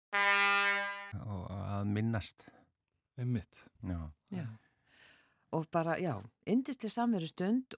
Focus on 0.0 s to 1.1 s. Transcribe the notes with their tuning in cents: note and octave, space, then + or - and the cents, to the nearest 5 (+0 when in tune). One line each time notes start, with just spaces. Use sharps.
G3 +40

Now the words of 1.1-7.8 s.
og að minnast. einmitt Já, Já. Og bara, já, indisli samveru stund